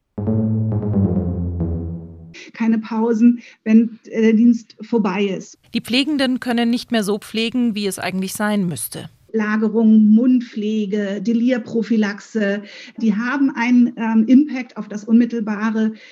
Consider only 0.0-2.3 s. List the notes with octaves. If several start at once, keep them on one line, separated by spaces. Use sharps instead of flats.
G#2
A2
G#2
G#2
G2
F2
F2
E2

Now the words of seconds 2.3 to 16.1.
keine Pausen, wenn der Dienst vorbei ist. Die Pflegenden können nicht mehr so pflegen, wie es eigentlich sein müsste. Lagerung, Mundpflege, Delirprophylaxe, die haben einen ähm, Impact auf das unmittelbare